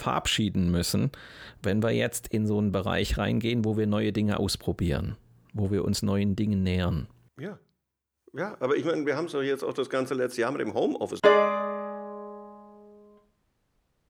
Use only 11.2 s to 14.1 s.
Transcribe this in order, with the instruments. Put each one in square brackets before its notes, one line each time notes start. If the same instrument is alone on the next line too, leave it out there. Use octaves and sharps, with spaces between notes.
[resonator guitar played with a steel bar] G#3 G#4 D5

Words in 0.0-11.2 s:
verabschieden müssen, wenn wir jetzt in so einen Bereich reingehen, wo wir neue Dinge ausprobieren, wo wir uns neuen Dingen nähern. Ja. Ja, aber ich meine, wir haben es doch jetzt auch das ganze letzte Jahr mit dem Homeoffice,